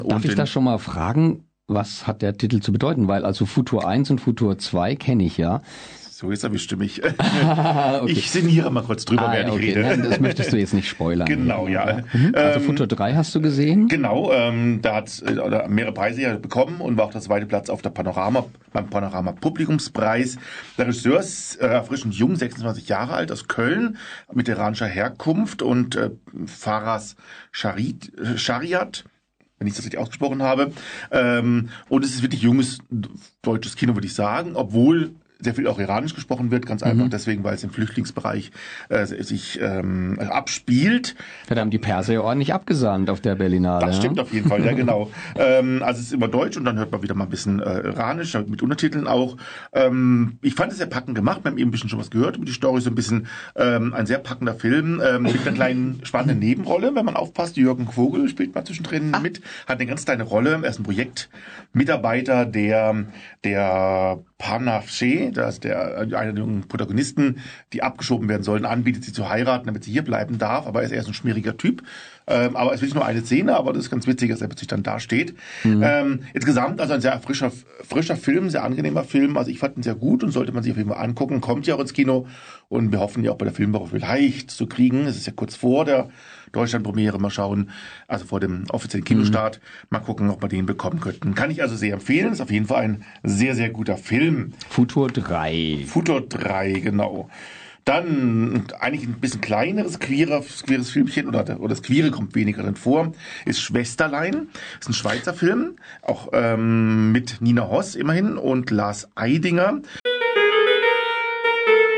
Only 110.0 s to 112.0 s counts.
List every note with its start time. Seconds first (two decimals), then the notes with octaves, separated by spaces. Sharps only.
110.05 B4
110.21 A#4
110.36 G#4
110.51 A4
110.67 B4
110.82 A#4
111.44 A#4
111.67 A4